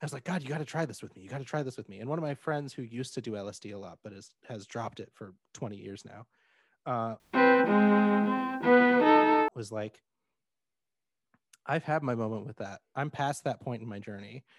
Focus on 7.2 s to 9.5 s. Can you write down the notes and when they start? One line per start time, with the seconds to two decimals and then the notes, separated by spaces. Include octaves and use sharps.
7.34 C4 B4
7.67 G#3 C4
8.25 C4
8.63 B3 B4
9.04 D#4 A4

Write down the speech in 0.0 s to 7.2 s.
was like god you got to try this with me. You got to try this with me. And one of my friends who used to do lsd a lot but is, has dropped it for 20 years now uh,